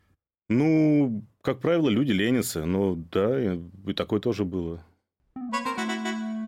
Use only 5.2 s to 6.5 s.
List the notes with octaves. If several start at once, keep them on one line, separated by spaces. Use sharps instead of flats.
C4
B3
A3
A#3 B4 C#5
C4 A#4 C5
A3 E4 F#4
E4 F#4
E4 F#4